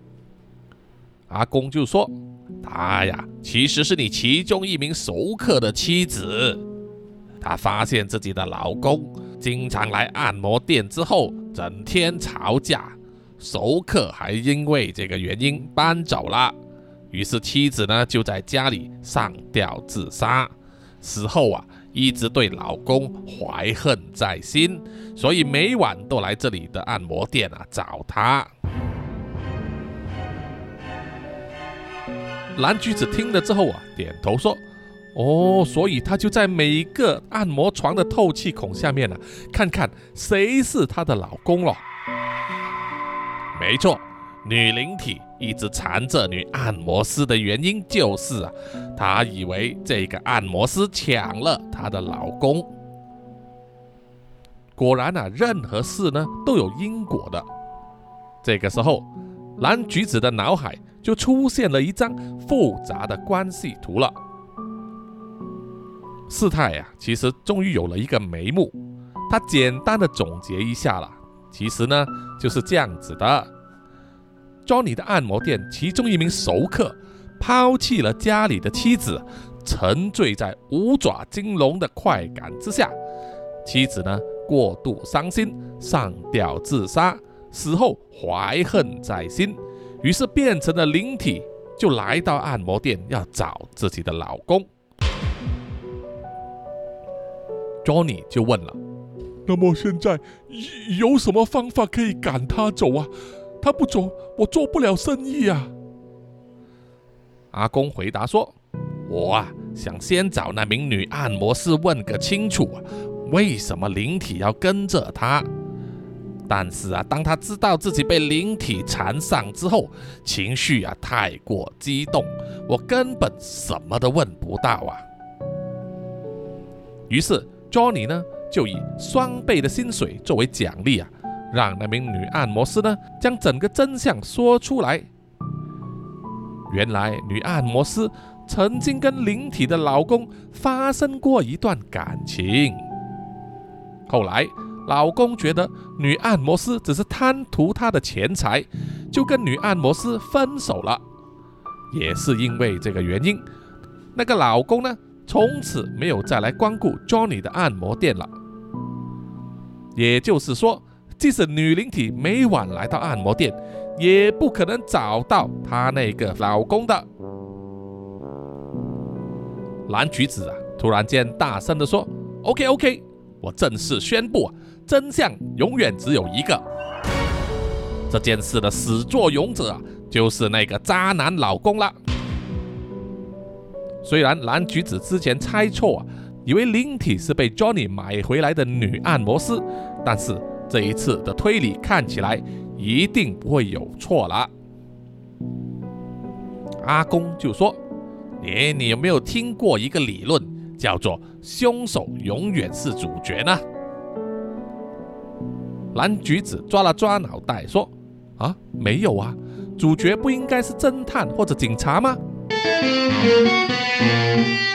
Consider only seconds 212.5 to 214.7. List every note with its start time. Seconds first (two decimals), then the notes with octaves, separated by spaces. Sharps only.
212.51 A4
212.65 E4
212.82 C4
213.09 G#2
213.22 A#3
213.46 F#4
213.69 B3
214.01 A#2
214.38 G4